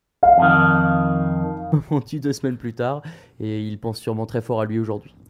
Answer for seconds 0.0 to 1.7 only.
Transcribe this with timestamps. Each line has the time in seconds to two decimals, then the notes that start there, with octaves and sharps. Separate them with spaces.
0.23 F5
0.38 F2 D#3